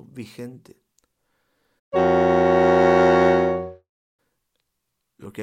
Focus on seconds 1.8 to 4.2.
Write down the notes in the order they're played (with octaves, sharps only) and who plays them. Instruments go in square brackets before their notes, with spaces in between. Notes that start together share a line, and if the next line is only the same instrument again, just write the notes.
[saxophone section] F2 F#4 A#4 C#5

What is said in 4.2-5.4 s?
Lo que